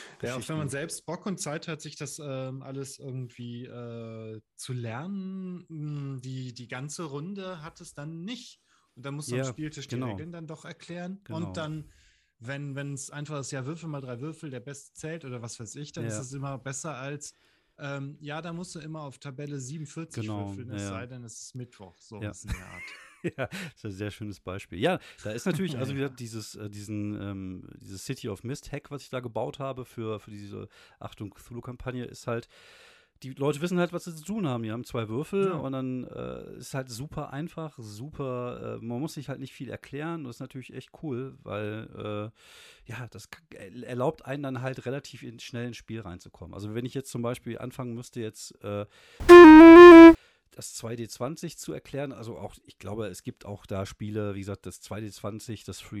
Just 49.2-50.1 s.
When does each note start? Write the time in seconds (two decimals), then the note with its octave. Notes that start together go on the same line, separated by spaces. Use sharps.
49.29 F4
49.44 D#4
49.60 E4
49.76 F4
49.92 E4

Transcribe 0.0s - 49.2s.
Ja, auch wenn man selbst Bock und Zeit hat, sich das ähm, alles irgendwie äh, zu lernen, hm, die, die ganze Runde hat es dann nicht. Und dann muss man ja, Spieltisch die genau. Regeln dann doch erklären. Genau. Und dann wenn es einfach ist, ja, Würfel mal drei Würfel, der Beste zählt oder was weiß ich, dann ja. ist es immer besser als, ähm, ja, da musst du immer auf Tabelle 47 genau, würfeln, es ja. sei denn, es ist Mittwoch, so ja. ist in der Art. ja, das ist ein sehr schönes Beispiel. Ja, da ist natürlich, also wieder dieses, äh, diesen, ähm, dieses City of Mist Hack, was ich da gebaut habe für, für diese Achtung Cthulhu-Kampagne, ist halt, die Leute wissen halt, was sie zu tun haben. Die haben zwei Würfel ja. und dann äh, ist halt super einfach, super, äh, man muss sich halt nicht viel erklären. Das ist natürlich echt cool, weil äh, ja, das erlaubt einen dann halt relativ in, schnell ins Spiel reinzukommen. Also wenn ich jetzt zum Beispiel anfangen müsste, jetzt äh,